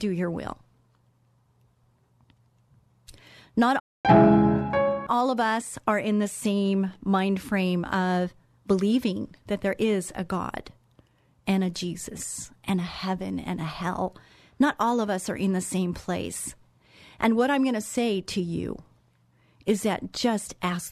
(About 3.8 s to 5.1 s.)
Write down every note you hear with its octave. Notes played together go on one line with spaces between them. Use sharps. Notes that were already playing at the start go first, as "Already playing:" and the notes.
G5
E2 C#3 E3 G#3 E5 G#5
C#5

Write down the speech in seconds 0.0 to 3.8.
do your will. Not